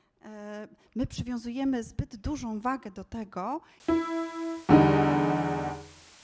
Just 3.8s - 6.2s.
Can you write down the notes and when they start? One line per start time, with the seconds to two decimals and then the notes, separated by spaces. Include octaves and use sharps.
3.88 E4
4.69 E2 D3 G3 D#4